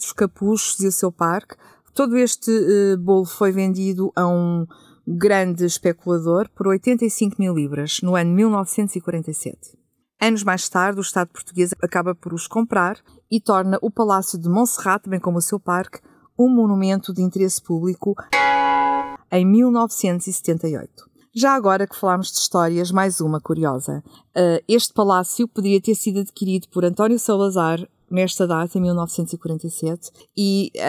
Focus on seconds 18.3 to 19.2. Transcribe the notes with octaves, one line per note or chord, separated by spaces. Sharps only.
C#4 G#4 B4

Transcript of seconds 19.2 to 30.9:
em 1978. Já agora que falámos de histórias, mais uma curiosa. Uh, este palácio poderia ter sido adquirido por António Salazar nesta data, em 1947, e